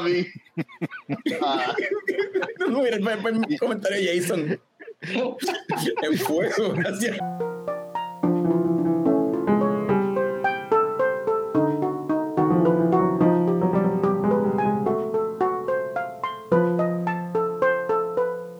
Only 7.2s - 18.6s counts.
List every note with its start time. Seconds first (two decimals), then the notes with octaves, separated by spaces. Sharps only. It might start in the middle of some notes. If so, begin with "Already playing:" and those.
Already playing: F3 F#5
7.40 A#4
7.68 D5
7.95 A#5
8.23 F3 D4
8.44 E3
8.51 F4
8.65 E3
8.78 D4
8.85 E3
9.06 A3 C#4
9.34 F4
9.47 G#3
9.61 C#5
9.89 G3 G#4
10.16 C5
10.44 G5
10.72 A4
11.00 C5
11.27 A4
11.55 D3 D#4
11.82 F#4
12.10 D#4
12.37 D#3 F#4
12.50 F3
12.58 E3
12.65 B4
12.79 E3
12.92 F#4
12.99 F#3
13.20 F3 D#4
13.48 G4
13.62 F#3
13.73 G3 D5
13.84 F#3
14.04 G3 G4
14.24 G#3
14.31 B4
14.45 G3
14.58 G#5
14.65 G#3
14.86 A3 F#4
15.14 A4
15.41 F#4
15.68 C5
15.96 F5
16.24 C6
16.51 F3 B4
16.79 D#5
17.07 A5
17.35 A4
17.62 C5
17.89 A4
18.17 B4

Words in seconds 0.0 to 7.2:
mí. Ah, No, mira, el, el- el comentario de Jason. En fuego, gracias